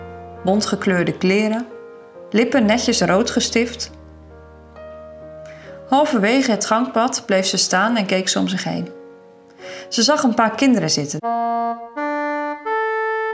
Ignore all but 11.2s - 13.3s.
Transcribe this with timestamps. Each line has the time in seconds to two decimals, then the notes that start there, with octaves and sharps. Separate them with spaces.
11.23 A#3
11.96 D4
12.66 A4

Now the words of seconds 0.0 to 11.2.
bontgekleurde kleren, lippen netjes rood gestift. Halverwege het gangpad bleef ze staan en keek om zich heen. Ze zag een paar kinderen zitten.